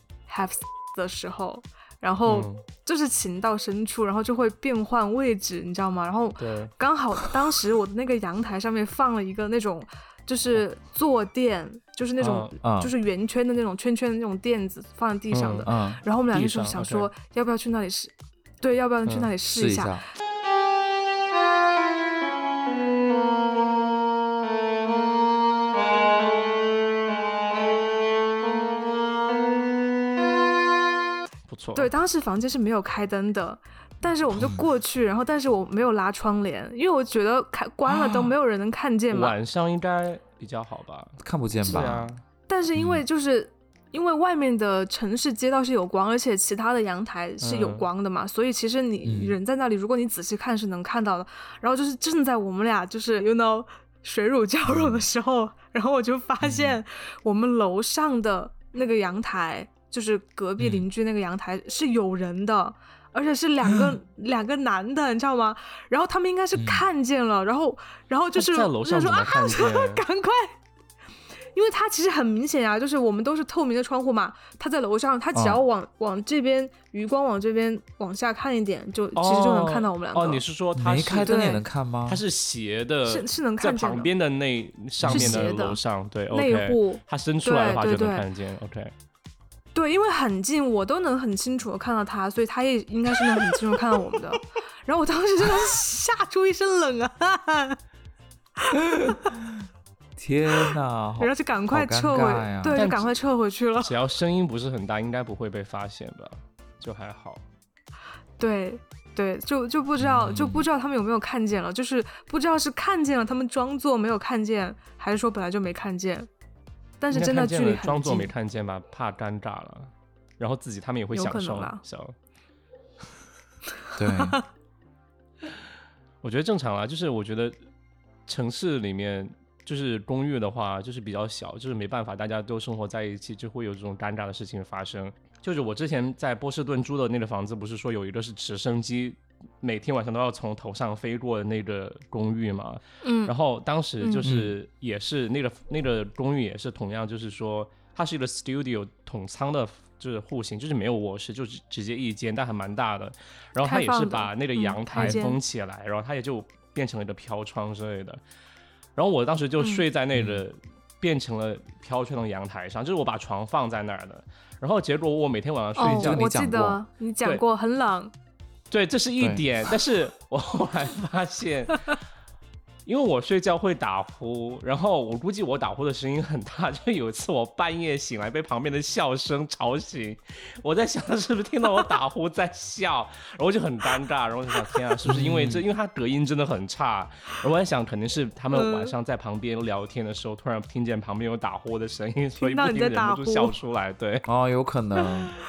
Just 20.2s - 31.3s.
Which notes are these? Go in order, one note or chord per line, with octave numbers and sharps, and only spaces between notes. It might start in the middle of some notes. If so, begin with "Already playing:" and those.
Already playing: G#4
G4
F4
E4
C#4
B3
A#3
A#3
A3
A#3
G#3
A3
G#3
A3
A#3
A#3
B3
F4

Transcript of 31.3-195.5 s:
不错。对，当时房间是没有开灯的，但是我们就过去，然后但是我没有拉窗帘，因为我觉得开关了都没有人能看见嘛。晚上应该比较好吧？看不见吧？但是因为就是因为外面的城市街道是有光，而且其他的阳台是有光的嘛，所以其实你人在那里，如果你仔细看是能看到的。然后就是正在我们俩就是 you know 水乳交融的时候，然后我就发现我们楼上的那个阳台，就是隔壁邻居那个阳台是有人的，而且是两个两个男的，你知道吗？然后他们应该是看见了，然后然后就是在楼上说啊，赶快。因为他其实很明显啊，就是我们都是透明的窗户嘛，他在楼上，他只要往往这边余光往这边往下看一点，就其实就能看到我们两个。哦，你是说他没开灯也能看吗？他是斜的，是是能看见旁边的那上面的楼上，对内户，他伸出来的话就能看见。OK，对，因为很近，我都能很清楚的看到他，所以他也应该是能很清楚看到我们的。然后我当时真的吓出一身冷汗。天哪！然后就赶快撤回，对，就赶快撤回去了。只要声音不是很大，应该不会被发现吧？就还好。对对，就就不知道，就不知道他们有没有看见了，就是不知道是看见了，他们装作没有看见，还是说本来就没看见。但是真的距离很近。装作没看见吧，怕尴尬了，然后自己他们也会享受。小。对。我觉得正常啊，就是我觉得城市里面。就是公寓的话，就是比较小，就是没办法，大家都生活在一起，就会有这种尴尬的事情发生。就是我之前在波士顿租的那个房子，不是说有一个是直升机，每天晚上都要从头上飞过的那个公寓嘛？嗯。然后当时就是也是那个那个公寓也是同样，就是说它是一个 studio 统仓的，就是户型，就是没有卧室，就是直接一间，但还蛮大的。然后它也是把那个阳台封起来，然后它也就变成了一个飘窗之类的。然后我当时就睡在那个变成了飘窗的阳台上，就是我把床放在那儿的。然后结果我每天晚上睡觉，我记得你讲过很冷。对，这是一点。但是我后来发现。因为我睡觉会打呼，然后我估计我打呼的声音很大， 就有一次我半夜醒来被旁边的笑声吵醒，我在想他是不是听到我打呼在笑，然后就很尴尬，然后就想天啊，是不是因为这？因为他隔音真的很差，然后我在想肯定是他们晚上在旁边聊天的时候，突然听见旁边有打呼的声音，所以不停忍不住笑出来。对， 哦，有可能，